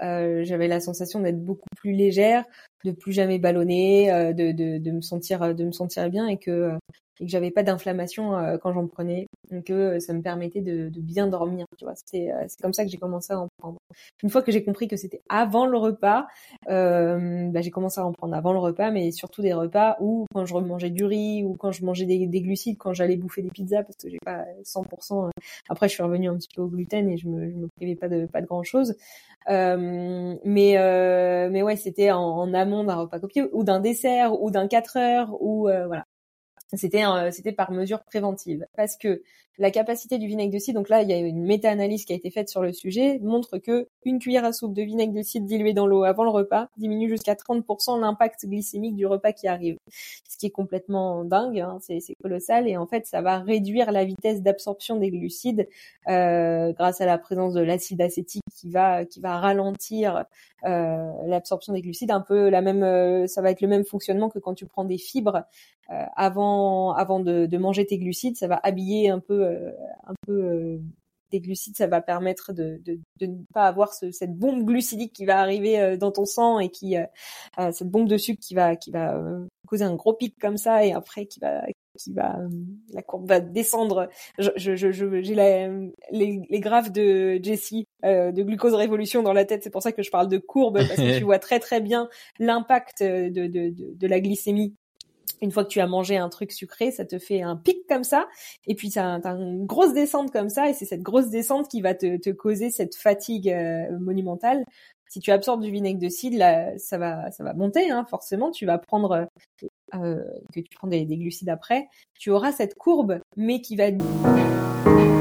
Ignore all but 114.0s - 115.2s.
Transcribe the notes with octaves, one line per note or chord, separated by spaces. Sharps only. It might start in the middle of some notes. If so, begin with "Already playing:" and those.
Already playing: G#1 G#2 E3 A#3 E4
B2 F#3 B3 E4 A#4
D#2 D#3 G#3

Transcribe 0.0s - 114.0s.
Euh, j'avais la sensation d'être beaucoup plus légère, de plus jamais ballonner, euh, de, de, de, me sentir de me sentir bien et que et que j'avais pas d'inflammation euh, quand j'en prenais, donc euh, ça me permettait de, de, bien dormir. Tu vois, c'est euh, c'est comme ça que j'ai commencé à en prendre. Une fois que j'ai compris que c'était avant le repas, euh, bah, j'ai commencé à en prendre avant le repas, mais surtout des repas où quand je remangeais du riz ou quand je mangeais des, des glucides, quand j'allais bouffer des pizzas parce que j'ai pas 100%. Après, je suis revenue un petit peu au gluten et je me je me privais pas de pas de grand chose. Euh, mais mais ouais, c'était en, amont d'un repas copieux ou d'un dessert ou d'un 4 heures ou voilà c'était c'était par mesure préventive. Parce que la capacité du vinaigre de cidre donc là il y a une méta-analyse qui a été faite sur le sujet montre que une cuillère à soupe de vinaigre de cidre dilué dans l'eau avant le repas diminue jusqu'à 30% l'impact glycémique du repas qui arrive. Ce qui est complètement dingue hein, c'est colossal. Et en fait ça va réduire la vitesse d'absorption des glucides euh, grâce à la présence de l'acide acétique qui va qui va ralentir euh, l'absorption des glucides. Un peu la même euh, ça va être le même fonctionnement que quand tu prends des fibres euh, avant avant de, de, manger tes glucides, ça va habiller un peu euh, un peu euh, tes glucides, ça va permettre de, de, de ne pas avoir ce, cette bombe glucidique qui va arriver dans ton sang et qui cette bombe de sucre qui va qui va causer un gros pic comme ça et après qui va qui va la courbe va descendre. Je je je j'ai les les graphes de Jessie de glucose révolution dans la tête. C'est pour ça que je parle de courbe parce que tu vois très très bien l'impact de, de, de, de la glycémie une fois que tu as mangé un truc sucré, ça te fait un pic comme ça, et puis tu as, une grosse descente comme ça, et c'est cette grosse descente qui va te, te causer cette fatigue euh, monumentale. Si tu absorbes du vinaigre de cidre, là, ça va, ça va monter, hein, forcément. Tu vas prendre euh, que tu prends des, des, glucides après, tu auras cette courbe, mais qui va être